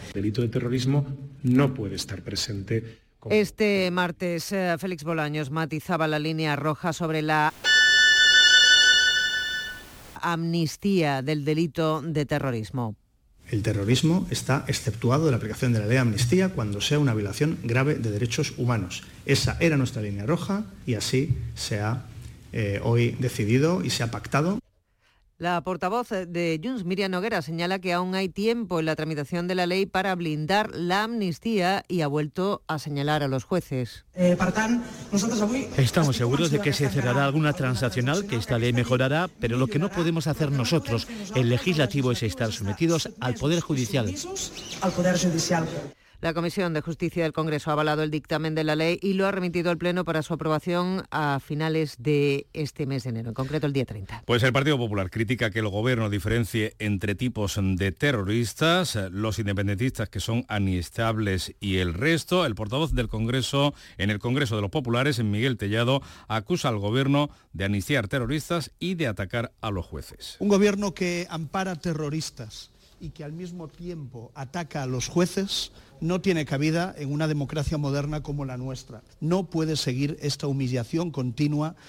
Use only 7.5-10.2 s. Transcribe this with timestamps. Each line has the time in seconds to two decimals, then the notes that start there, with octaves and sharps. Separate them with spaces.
7.64 F#6 A6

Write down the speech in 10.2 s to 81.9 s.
amnistía del delito de terrorismo. El terrorismo está exceptuado de la aplicación de la ley de amnistía cuando sea una violación grave de derechos humanos. Esa era nuestra línea roja y así se ha eh, hoy decidido y se ha pactado. La portavoz de Junts, Miriam Noguera, señala que aún hay tiempo en la tramitación de la ley para blindar la amnistía y ha vuelto a señalar a los jueces. Eh, Estamos seguros de que se cerrará alguna transaccional, que esta ley mejorará, pero lo que no podemos hacer nosotros, el legislativo, es estar sometidos al Poder Judicial. La Comisión de Justicia del Congreso ha avalado el dictamen de la ley y lo ha remitido al Pleno para su aprobación a finales de este mes de enero, en concreto el día 30. Pues el Partido Popular critica que el Gobierno diferencie entre tipos de terroristas, los independentistas que son aniestables y el resto. El portavoz del Congreso, en el Congreso de los Populares, Miguel Tellado, acusa al Gobierno de anistiar terroristas y de atacar a los jueces. Un Gobierno que ampara terroristas y que al mismo tiempo ataca a los jueces no tiene cabida en una democracia moderna como la nuestra. No puede seguir esta humillación continua,